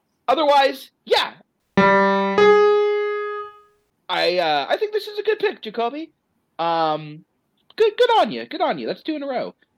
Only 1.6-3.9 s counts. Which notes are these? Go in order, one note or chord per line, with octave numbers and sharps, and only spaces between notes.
G3
G#4